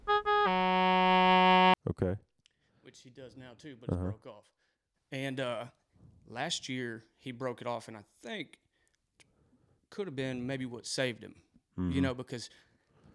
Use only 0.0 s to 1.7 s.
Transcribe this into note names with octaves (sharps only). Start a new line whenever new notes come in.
G#4
G#4
F#3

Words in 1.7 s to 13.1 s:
Okay. which he does now too, but it's broke off. And uh, last year he broke it off, and I think could have been maybe what saved him. You know, because